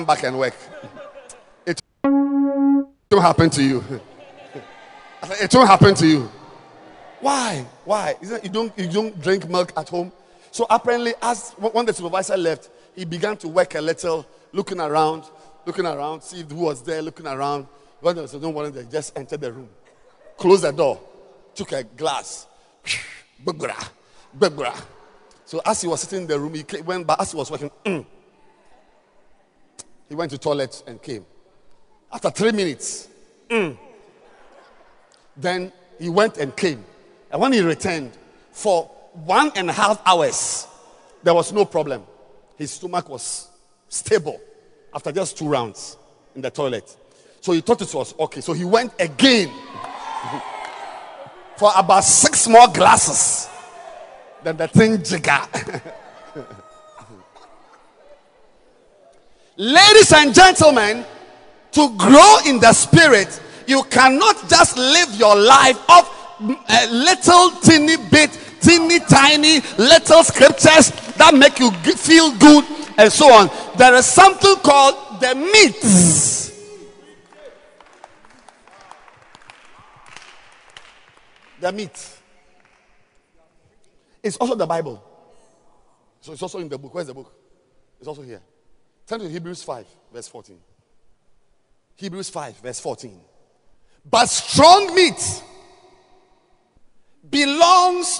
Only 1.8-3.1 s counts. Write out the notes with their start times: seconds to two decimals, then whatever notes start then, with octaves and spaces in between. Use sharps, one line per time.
2.04 C#4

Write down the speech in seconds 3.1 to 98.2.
won't happen to you. It won't happen to you. Why? Why? Isn't you don't you don't drink milk at home? So apparently, as when the supervisor left, he began to work a little, looking around, looking around, see who was there, looking around. When there was no one there, just entered the room, closed the door, took a glass, so as he was sitting in the room, he went back. As he was working, mm, he went to toilet and came. After three minutes, mm, then he went and came. And when he returned, for one and a half hours, there was no problem. His stomach was stable after just two rounds in the toilet. So he thought it was okay. So he went again for about six more glasses. Then the thing jigger. Ladies and gentlemen, to grow in the spirit, you cannot just live your life off mm, a little teeny bit, teeny tiny little scriptures that make you feel good and so on. There is something called the meats. The meat. It's also the Bible. So it's also in the book. Where's the book? It's also here. Turn to Hebrews 5, verse 14. Hebrews 5, verse 14. But strong meat belongs